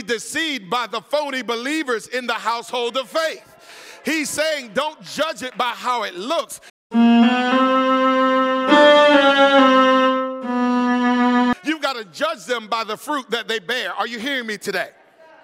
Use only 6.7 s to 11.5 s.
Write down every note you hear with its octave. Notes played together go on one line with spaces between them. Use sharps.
A#3
B3
C4
D4
C#4
C4
B3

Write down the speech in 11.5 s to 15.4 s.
You've got to judge them by the fruit that they bear. Are you hearing me today?